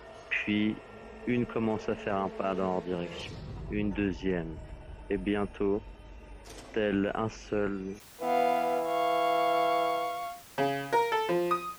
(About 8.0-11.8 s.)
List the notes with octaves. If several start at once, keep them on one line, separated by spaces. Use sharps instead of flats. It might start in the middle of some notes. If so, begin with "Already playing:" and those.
E3 B3 F5
F5 C#6
C#3
A#4
A4
F3
D#6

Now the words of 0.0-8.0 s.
Puis une commence à faire un pas dans leur direction, une deuxième, et bientôt, tel un seul